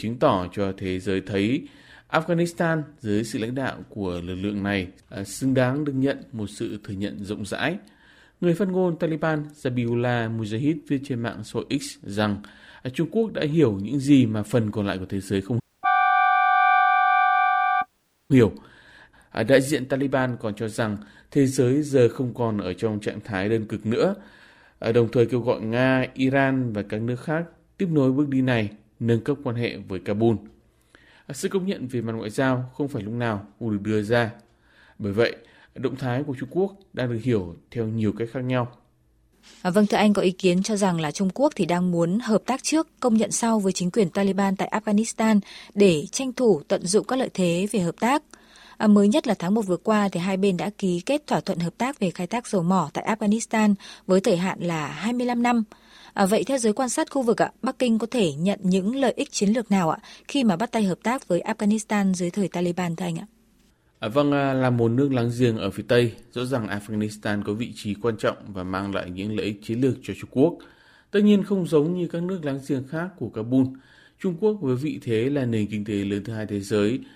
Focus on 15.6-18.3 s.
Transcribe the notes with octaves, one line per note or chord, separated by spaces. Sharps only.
F#5 G5 D6